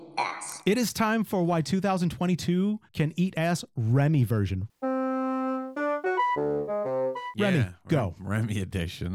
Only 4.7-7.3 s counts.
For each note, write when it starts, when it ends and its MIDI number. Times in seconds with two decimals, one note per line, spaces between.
4.82 5.67 60
5.77 5.95 62
6.05 6.15 66
6.18 6.35 83
6.36 6.61 38
6.68 6.84 56
6.85 7.08 48
7.15 7.28 83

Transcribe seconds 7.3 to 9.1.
Remy, Yeah, go. Remy edition.